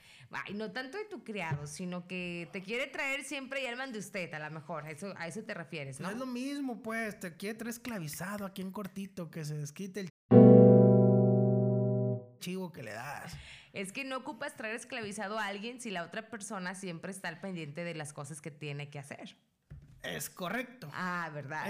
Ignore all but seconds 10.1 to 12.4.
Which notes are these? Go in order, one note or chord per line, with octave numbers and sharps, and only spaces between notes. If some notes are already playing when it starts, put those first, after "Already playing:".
B2 G3 A3 B3